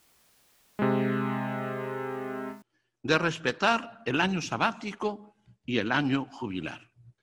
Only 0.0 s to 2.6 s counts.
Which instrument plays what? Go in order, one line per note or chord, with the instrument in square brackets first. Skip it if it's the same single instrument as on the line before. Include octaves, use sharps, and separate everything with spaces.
[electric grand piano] C3 G#3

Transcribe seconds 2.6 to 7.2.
de respetar el año sabático y el año jubilar.